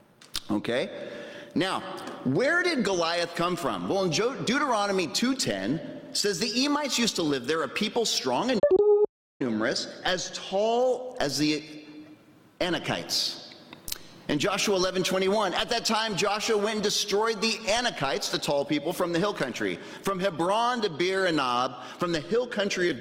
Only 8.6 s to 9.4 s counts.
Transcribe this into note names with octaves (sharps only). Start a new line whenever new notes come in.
D5
F#4
G#4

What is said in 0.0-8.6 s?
Okay? Now, where did Goliath come from? Well, in Deuteronomy 2:10 says the Emites used to live there, a people strong and